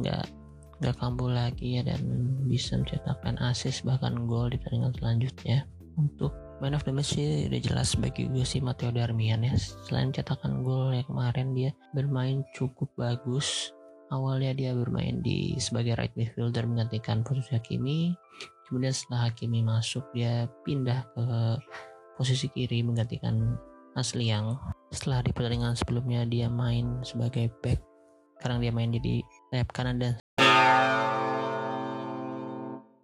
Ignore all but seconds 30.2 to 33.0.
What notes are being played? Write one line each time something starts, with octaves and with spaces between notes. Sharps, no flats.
A2 C3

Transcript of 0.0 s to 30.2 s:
nggak nggak kambuh lagi ya dan bisa mencetakkan assist bahkan gol di pertandingan selanjutnya untuk Man of the match sih udah jelas bagi gue sih Matteo Darmian ya. Selain cetakan gol ya kemarin dia bermain cukup bagus. Awalnya dia bermain di sebagai right midfielder menggantikan posisi Hakimi. Kemudian setelah Hakimi masuk dia pindah ke posisi kiri menggantikan Asliang. Setelah di pertandingan sebelumnya dia main sebagai back. Sekarang dia main jadi sayap kanan dan